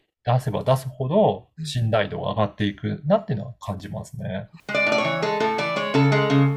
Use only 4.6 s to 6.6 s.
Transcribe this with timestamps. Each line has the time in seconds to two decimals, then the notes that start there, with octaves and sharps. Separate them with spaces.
4.69 G#3
4.75 D5
4.86 A2
4.92 D5
4.98 C#5
5.04 E3
5.22 G#3 A4
5.40 A2 A4
5.58 E3 D5
5.76 G#3 C#5
5.94 C#3 A4
6.12 G#3
6.30 C#3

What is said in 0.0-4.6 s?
出せば出すほど信頼度が上がっていくなっていうのは感じますね。